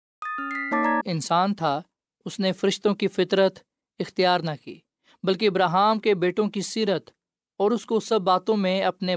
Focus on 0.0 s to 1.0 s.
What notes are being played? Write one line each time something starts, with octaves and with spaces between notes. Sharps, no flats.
D#6 A6
C#4 F6
B6 C7
A#3 D#4 C#5 A5 D6 A6
D5 A#5 G#6